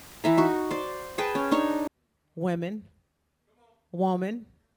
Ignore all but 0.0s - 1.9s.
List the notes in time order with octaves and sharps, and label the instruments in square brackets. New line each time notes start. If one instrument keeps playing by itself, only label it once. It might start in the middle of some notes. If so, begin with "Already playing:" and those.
[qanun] E3 E5 A#5
D#4 F#4
C5 D5
G#4 B4 G5 A5
C#4
D4 D#4 C#5